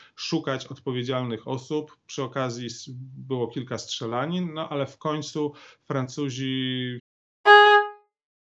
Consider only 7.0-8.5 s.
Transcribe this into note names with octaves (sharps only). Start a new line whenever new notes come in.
G#4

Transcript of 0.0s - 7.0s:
szukać odpowiedzialnych osób. Przy okazji było kilka strzelanin, no ale w końcu Francuzi